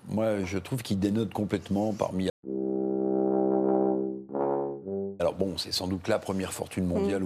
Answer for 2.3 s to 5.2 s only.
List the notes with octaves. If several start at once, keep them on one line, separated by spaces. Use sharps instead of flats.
C2
C#2
G2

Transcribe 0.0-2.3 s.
Moi, je trouve qu'il dénote complètement parmi.